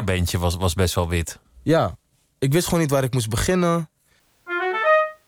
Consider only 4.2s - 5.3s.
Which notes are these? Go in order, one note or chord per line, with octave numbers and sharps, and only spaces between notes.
F4
F#4
A4
D#5